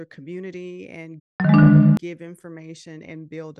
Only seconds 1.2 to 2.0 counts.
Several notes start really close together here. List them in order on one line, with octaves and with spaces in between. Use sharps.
F#3 D#3 G#3 D4 D3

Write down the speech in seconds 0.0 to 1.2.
community and